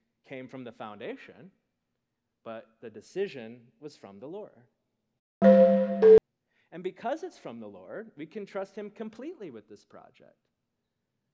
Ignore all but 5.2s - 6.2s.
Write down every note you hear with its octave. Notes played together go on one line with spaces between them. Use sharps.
G3 C5
A4